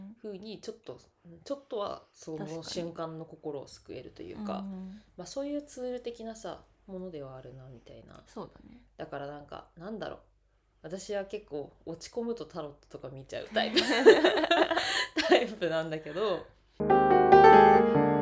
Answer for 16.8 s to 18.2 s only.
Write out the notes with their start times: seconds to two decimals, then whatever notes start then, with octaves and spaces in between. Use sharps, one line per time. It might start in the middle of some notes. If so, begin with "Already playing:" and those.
Already playing: D#2 D#3 G#3
16.90 C4 G4
17.10 D#3 F#4
17.32 D#2 G4
17.44 A4
17.53 G#3 G#4
17.74 A#3
17.94 D3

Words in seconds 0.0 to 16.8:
ふうにちょっとちょっとはその瞬間の心を救えるというか、うん。まあ、そういうツール的なさものではあるなみたいな。そうだね。だからなんかなんだろう。私は結構落ち込むとタロットとか見ちゃうタイプ。タイプなんだけど